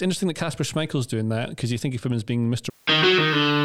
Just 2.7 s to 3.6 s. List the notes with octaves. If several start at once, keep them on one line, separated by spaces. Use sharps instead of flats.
D#3
F#3
D#3
D3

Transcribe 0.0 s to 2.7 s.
Interesting that Kasper Schmeichel's doing that because you think of him as being Mr.